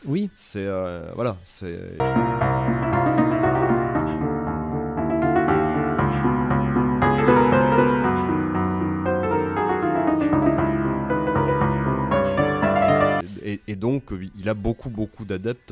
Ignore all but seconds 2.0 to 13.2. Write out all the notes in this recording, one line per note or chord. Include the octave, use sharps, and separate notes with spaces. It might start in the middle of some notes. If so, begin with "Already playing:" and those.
Already playing: C2 A#4
A#2
C2
A#2
E4
C2 F4
D#4
A#2 D#4
E4
C2 F#4
G4
F#4
A#2 F4
D#2 D#4
D3
D#2
D3
D#2 E4
E4
D3 F4
F#4
D#2 G4
D3
C#2
B2
C#2
B2
C#2 G#4
A4
B2 B4
A#4
C#2 C5
A#4
B2 B4
F#2
D#3
F#2
D#3
F#2 C5
A4
D#3 A#4
F#2 G#4
F#4
D#3 F4
E4
D#3 D#4
D4
C#2 D#4
E4
D#4
C#2 E4
C3
D#3 B4
B4
C#2 A#4
B4
C#2
C3
G2 C#5
D3 D5
G2 E5
F5
E5
D3 D#5
D5